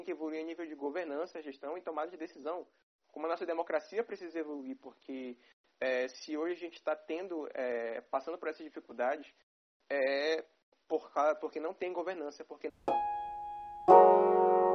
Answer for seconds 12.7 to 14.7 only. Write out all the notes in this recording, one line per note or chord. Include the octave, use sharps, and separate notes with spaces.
G#5
F#3 G#3 A#4